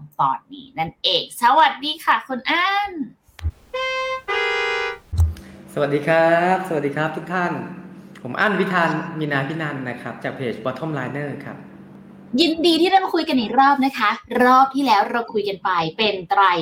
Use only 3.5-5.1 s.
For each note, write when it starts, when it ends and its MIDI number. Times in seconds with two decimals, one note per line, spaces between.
3.74 4.14 72
4.29 4.90 67
4.29 4.90 68
4.29 4.90 70
4.29 4.90 71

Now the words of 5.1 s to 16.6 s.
สวัสดีครับ สวัสดีครับทุกท่านผมอั้นวิธาน มีนาพินันนะครับ จากเพจ Bottom Liner ครับ ยินดีที่ได้มาคุยกันอีกรอบนะคะรอบที่แล้วเราคุยกันไปเป็นไตร